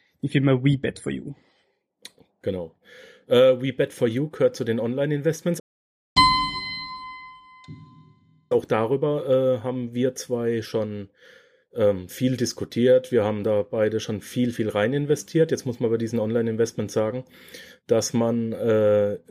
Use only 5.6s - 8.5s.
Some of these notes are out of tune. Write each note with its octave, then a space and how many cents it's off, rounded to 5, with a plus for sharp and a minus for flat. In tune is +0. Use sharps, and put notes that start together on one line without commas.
C6 -35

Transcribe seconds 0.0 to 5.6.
die Firma WeBet4You. Genau. Äh, We Bet for You gehört zu den Online-Investments.